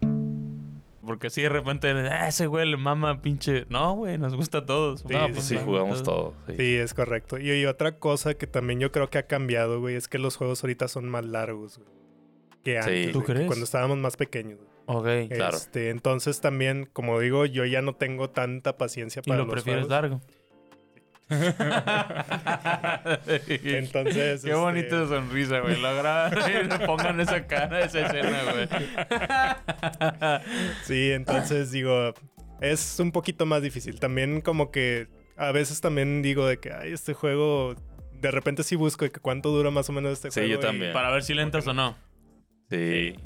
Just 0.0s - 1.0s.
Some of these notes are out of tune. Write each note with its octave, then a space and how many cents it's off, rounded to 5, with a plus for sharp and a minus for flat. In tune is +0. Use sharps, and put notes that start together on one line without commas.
D3 -15 A3 +0